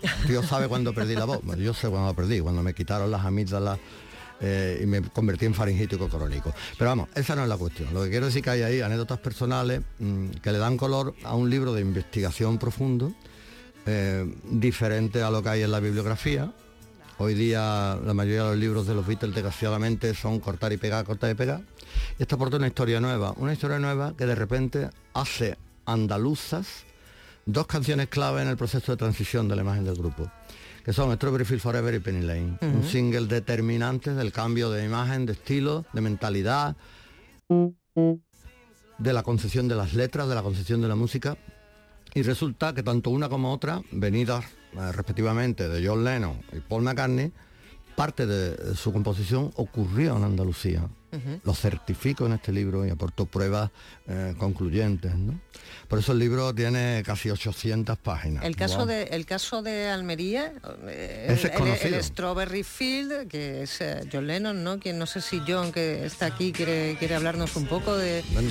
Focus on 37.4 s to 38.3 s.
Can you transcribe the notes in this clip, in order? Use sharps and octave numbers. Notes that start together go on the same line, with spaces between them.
F3
E3